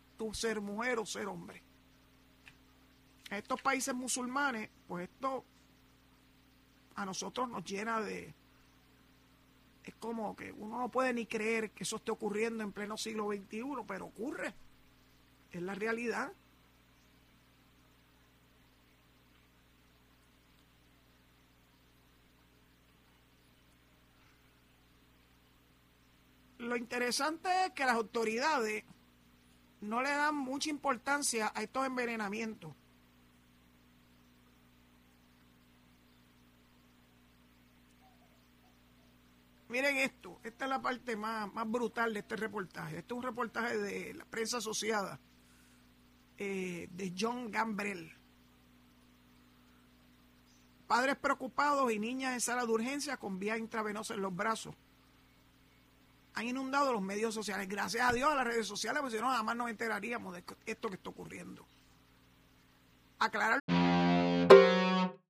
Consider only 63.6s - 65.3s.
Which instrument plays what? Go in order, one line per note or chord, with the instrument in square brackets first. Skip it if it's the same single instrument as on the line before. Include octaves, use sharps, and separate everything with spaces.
[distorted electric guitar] F2
[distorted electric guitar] F#3 [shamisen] G4 A#4 C5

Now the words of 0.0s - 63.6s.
tú ser mujer o ser hombre. En estos países musulmanes, pues esto a nosotros nos llena de... Es como que uno no puede ni creer que eso esté ocurriendo en pleno siglo XXI, pero ocurre. Es la realidad. Lo interesante es que las autoridades no le dan mucha importancia a estos envenenamientos. Miren esto, esta es la parte más, más brutal de este reportaje. Este es un reportaje de la prensa asociada eh, de John Gambrell. Padres preocupados y niñas en sala de urgencia con vía intravenosa en los brazos han inundado los medios sociales. Gracias a Dios a las redes sociales, porque si no, nada más nos enteraríamos de esto que está ocurriendo. Aclarar